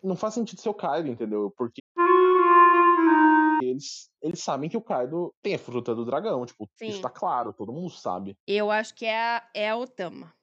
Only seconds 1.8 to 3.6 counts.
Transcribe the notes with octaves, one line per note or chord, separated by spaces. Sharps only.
F4
F#4
F#4
F4
F4
E4
D#4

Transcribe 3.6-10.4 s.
eles, eles sabem que o Kaido tem a fruta do dragão. Tipo, Sim. isso tá claro, todo mundo sabe. Eu acho que é a, é a Otama.